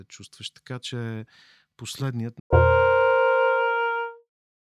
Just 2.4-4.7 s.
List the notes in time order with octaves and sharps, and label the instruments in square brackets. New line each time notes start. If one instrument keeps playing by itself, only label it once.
[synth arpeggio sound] F2 B2 [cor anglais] A#4 [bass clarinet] C5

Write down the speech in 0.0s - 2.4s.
чувстваш. Така че последният